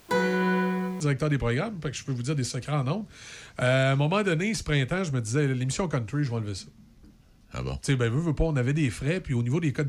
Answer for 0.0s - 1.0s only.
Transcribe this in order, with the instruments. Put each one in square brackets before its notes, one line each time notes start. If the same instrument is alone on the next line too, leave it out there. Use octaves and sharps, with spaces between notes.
[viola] F#3 [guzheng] B4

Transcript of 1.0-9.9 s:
directeur des programmes, que je peux vous dire des secrets en nombre. Euh, à un moment donné, ce printemps, je me disais, l'émission Country, je vais enlever ça. Ah bon? Tu sais, ben, veux, veux pas, on avait des frais, puis au niveau des codes